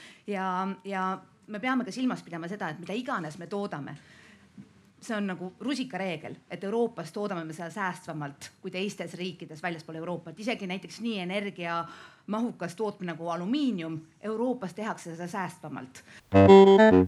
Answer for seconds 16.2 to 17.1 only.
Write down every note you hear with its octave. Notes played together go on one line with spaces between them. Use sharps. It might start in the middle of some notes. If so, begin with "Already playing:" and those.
G2
G3
G3
A3
F#2